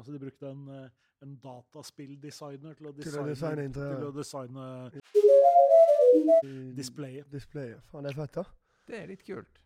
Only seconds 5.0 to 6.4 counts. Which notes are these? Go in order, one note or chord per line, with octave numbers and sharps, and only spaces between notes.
G#4
C#5
F5
C#5
E5
D5
B4
D#4
E5